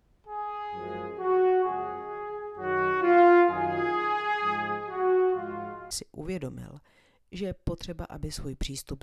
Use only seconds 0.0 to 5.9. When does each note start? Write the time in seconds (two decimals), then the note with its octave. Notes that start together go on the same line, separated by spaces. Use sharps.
0.26 G#4
0.73 F#2 F3 G#3
1.19 F#4
1.65 F#2 C#3 F3 G#3 G#4
2.57 F#2 D#3 F#3 F#4
3.03 F4
3.49 F#2 D#3 F#3 G#4
4.41 G#2 F3 G#3
4.88 F#4
5.33 G#2 F3 G#3 F4